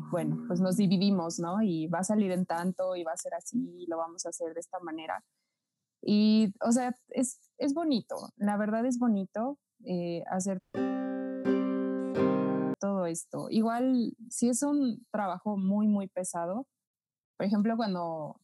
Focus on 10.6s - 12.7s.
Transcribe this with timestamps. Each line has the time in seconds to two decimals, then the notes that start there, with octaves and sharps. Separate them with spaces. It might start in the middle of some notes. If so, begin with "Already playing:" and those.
10.74 G3 C4 G4 D5
11.45 G3 C4 G4 D5
12.15 C3 D#3 G3 C4